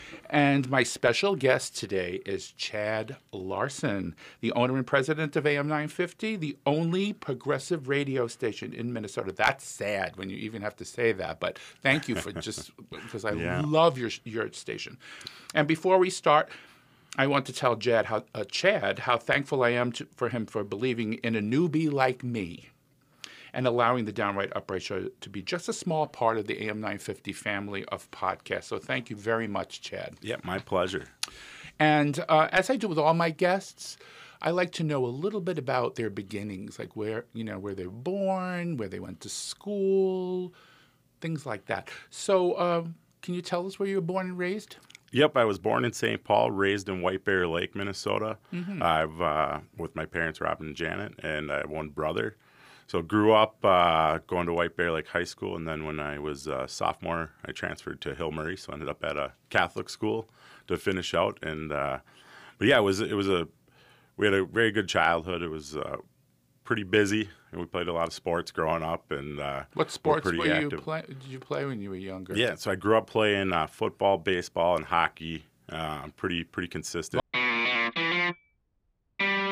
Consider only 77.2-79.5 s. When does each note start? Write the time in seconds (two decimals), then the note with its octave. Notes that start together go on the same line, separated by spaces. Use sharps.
77.34 B2
77.50 A#2
77.65 B2
77.75 A#2
77.97 E3
78.11 F3
79.20 G3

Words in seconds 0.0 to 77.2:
and my special guest today is Chad Larson, the owner and president of AM 950, the only progressive radio station in Minnesota. That's sad when you even have to say that, but thank you for just because I Yeah. love your your station. And before we start, I want to tell Chad how, uh, Chad how thankful I am to, for him for believing in a newbie like me and allowing the Downright Upright Show to be just a small part of the AM 950 family of podcasts. So thank you very much, Chad. Yeah, my pleasure. And uh, as I do with all my guests, I like to know a little bit about their beginnings, like where you know where they were born, where they went to school, things like that. So, um, can you tell us where you were born and raised? Yep, I was born in St. Paul, raised in White Bear Lake, Minnesota. I've uh, with my parents, Robin and Janet, and I have one brother. So grew up uh, going to White Bear Lake High School, and then when I was a sophomore, I transferred to Hill Murray. So I ended up at a Catholic school to finish out. And uh, but yeah, it was it was a we had a very good childhood. It was uh, pretty busy, and we played a lot of sports growing up. And uh, What sports pretty were you play? Did you play when you were younger? Yeah, so I grew up playing uh, football, baseball, and hockey. Uh, I'm pretty pretty consistent.